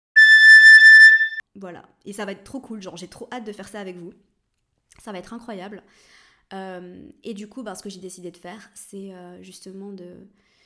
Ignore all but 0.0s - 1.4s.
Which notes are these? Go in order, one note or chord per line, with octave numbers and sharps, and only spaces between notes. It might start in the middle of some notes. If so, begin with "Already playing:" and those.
A6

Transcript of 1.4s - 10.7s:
Voilà. Et ça va être trop cool, genre j'ai trop hâte de faire ça avec vous. Ça va être incroyable. et du coup, ben, ce que j'ai décidé de faire, c'est justement de